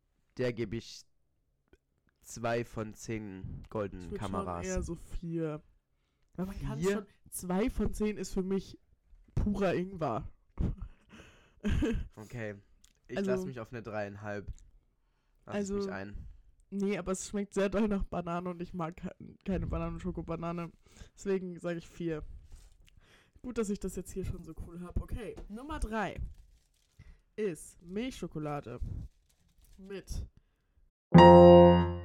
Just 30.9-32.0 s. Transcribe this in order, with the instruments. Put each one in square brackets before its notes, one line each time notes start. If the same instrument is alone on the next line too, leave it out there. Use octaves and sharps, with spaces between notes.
[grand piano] F2 A#5 [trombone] F3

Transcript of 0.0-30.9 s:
der gebe ich zwei von zehn Ich goldenen schon Kameras. eher so vier. Weil man kann schon. Zwei von zehn ist für mich purer Ingwer. Okay. Ich Also- lasse mich auf eine dreieinhalb. Lass Also- mich ein. Nee, aber es schmeckt sehr doll nach Banane und ich mag ke keine Banane- und Schokobanane. Deswegen sage ich vier. Gut, dass ich das jetzt hier schon so cool habe. Okay, Nummer drei ist Milchschokolade mit